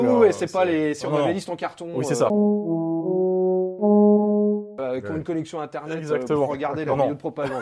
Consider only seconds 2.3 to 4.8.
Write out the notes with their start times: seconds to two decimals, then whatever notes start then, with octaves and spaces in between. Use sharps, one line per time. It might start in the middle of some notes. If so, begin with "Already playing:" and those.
Already playing: G#3
2.65 E3
3.03 F#3
3.80 G#3
4.18 G#3